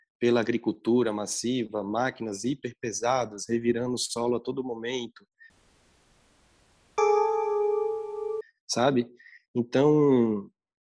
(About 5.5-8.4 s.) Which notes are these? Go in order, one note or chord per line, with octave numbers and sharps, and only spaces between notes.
G#4 A4 D6